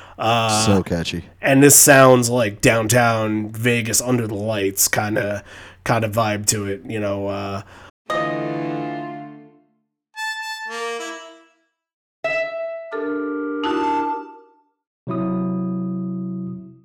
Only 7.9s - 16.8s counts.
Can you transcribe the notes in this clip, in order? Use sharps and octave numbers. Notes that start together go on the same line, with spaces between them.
D3 E3 A3 F4 D#5
A5
A5
A#3
E4
E5
D4 G4 A4 A#4
D#4 E4 F#4 A5
C3 F#3 E4 D#6